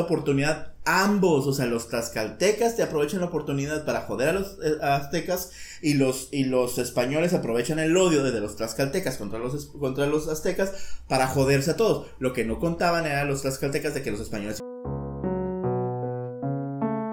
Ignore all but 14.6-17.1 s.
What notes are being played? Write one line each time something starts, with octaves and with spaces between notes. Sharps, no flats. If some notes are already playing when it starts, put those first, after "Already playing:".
Already playing: B3
C#2
F#3
B2
B3
C#3
A3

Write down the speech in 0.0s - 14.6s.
oportunidad. Ambos, o sea, los tlaxcaltecas te aprovechan la oportunidad para joder a los eh, aztecas y los, y los españoles aprovechan el odio de los tlaxcaltecas contra los, contra los aztecas para joderse a todos. Lo que no contaban eran los tlaxcaltecas de que los españoles